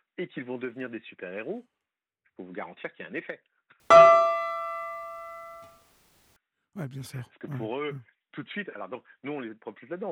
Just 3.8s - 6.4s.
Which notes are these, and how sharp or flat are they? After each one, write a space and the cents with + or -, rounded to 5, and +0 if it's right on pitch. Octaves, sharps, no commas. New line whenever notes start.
E5 +25 D6 +0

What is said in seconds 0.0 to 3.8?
et qu'ils vont devenir des super-héros, je peux vous garantir qu'il y a un effet.